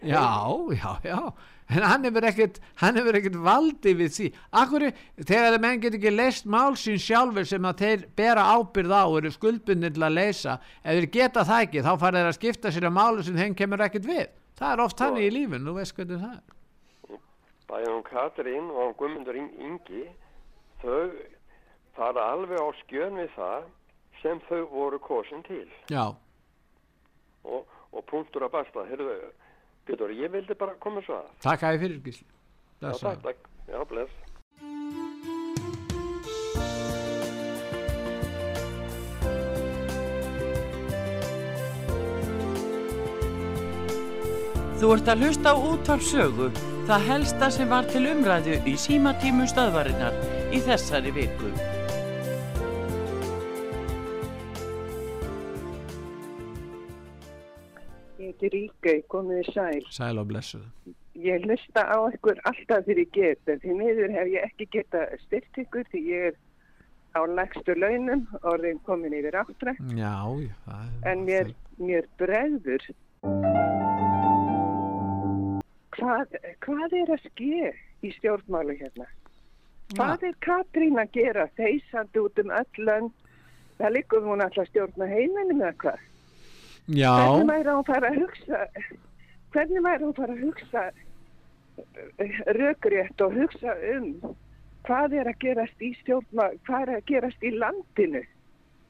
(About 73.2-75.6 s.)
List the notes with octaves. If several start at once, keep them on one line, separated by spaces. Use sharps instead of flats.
G2 D5
E5
E3
F5
G5
G3
A5
G2 A5
G5
G2 A5
E3 G5
G3
G2
G2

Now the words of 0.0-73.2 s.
Já, já, já. En hann hefur ekkert, ekkert valdi við því, akkur þegar menn get ekki leist mál sín sjálfur sem að þeir bera ábyrð á og eru skuldbundin til að leysa, ef þeir geta það ekki þá fara þeir að skipta sér að málu sem þeim kemur ekkert við, það er oft hann í lífin þú veist hvernig það er. Bæði hún Katrín og hún Guðmundur In- Ingi þau fara alveg á skjön við það sem þau voru kosin til. Já, og, og punktur að basta. Heyrðu, Pétur, ég vildi bara koma svo að. Takk að ég fyrir gísli. Já, takk, takk, já, bless. Þú ert að hlusta á útvarp sögu, það helsta sem var til umræðu í símatímum stöðvarinnar í þessari viku. Heiti Ríkei, komið þið sæl. Sæl og blessuð. Ég hlusta á ykkur alltaf þegar ég get, en því miður hef ég ekki geta styrt ykkur því ég er á lægstu launum, orðin komin yfir áttra, Já, já, en mér, mér bregður,